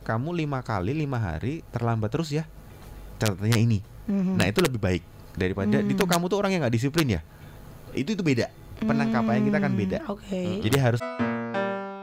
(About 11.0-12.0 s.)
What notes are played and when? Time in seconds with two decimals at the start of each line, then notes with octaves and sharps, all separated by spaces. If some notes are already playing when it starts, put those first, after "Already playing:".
Already playing: B3 E5
11.19 A#2
11.54 G3